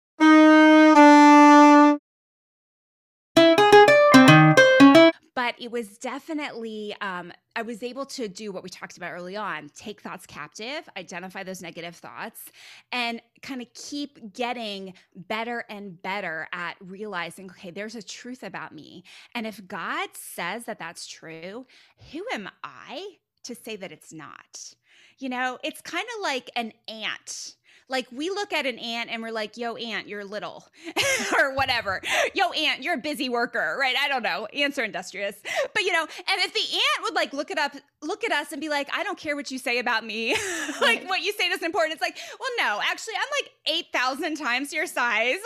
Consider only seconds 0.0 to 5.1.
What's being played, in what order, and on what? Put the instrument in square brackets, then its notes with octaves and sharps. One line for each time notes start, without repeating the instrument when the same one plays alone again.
[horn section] D#4
D4
[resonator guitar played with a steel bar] E4
G#4
G#4
D5
C4
D#3
C5
C#4
E4